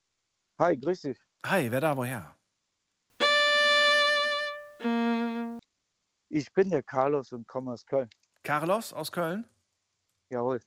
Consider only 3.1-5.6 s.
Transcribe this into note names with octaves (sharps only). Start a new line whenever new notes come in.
D5
A#3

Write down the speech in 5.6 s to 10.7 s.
Ich bin der Carlos und komme aus Köln. Carlos aus Köln? Jawohl.